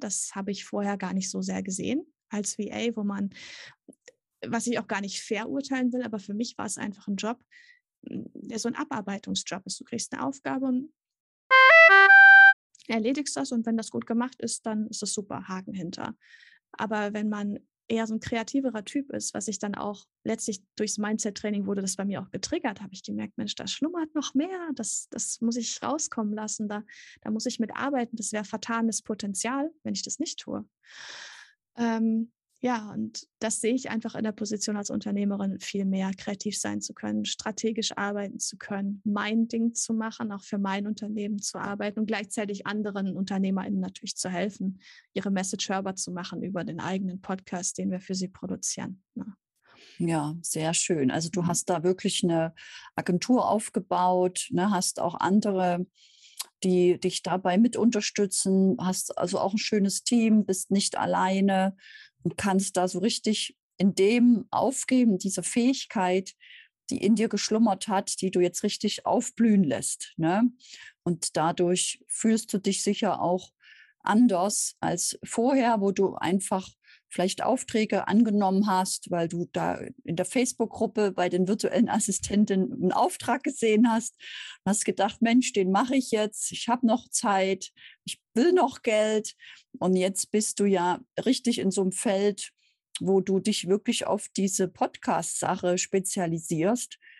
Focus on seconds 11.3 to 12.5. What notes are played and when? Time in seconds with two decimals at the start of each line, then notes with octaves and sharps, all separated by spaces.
11.51 C5
11.70 E5
11.90 G4
12.08 G5